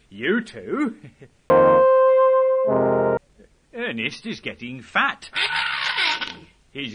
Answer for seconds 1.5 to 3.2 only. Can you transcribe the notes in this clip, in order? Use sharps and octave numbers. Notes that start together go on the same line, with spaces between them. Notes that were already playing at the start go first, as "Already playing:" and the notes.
Already playing: F2 D#3 A#3 C5
F2 C3 G#3 A#4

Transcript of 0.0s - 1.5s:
You too.